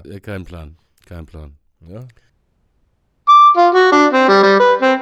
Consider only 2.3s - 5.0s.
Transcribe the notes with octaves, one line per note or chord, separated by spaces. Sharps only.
D6
F4
F#4
D4
C4
G3
G3
B4
C4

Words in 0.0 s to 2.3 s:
Äh, kein Plan. Kein Plan. Ja?